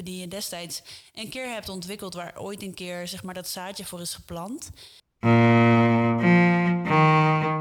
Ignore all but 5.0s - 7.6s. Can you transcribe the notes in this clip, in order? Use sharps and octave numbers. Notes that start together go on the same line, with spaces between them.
A#2
F3
D#3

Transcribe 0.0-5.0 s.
die je destijds een keer hebt ontwikkeld. Waar ooit een keer zeg maar, dat zaadje voor is geplant.